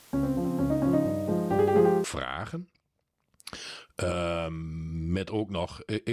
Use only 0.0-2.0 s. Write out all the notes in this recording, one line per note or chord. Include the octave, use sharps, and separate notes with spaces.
C#2 C#4
C4
C#3 F3
C4
C#2 C#4
D#4
C#3 F3 C#4
D#4
G2
F3 G#3
G2 G4
G#4
G4
F3 G#3 G#4
G4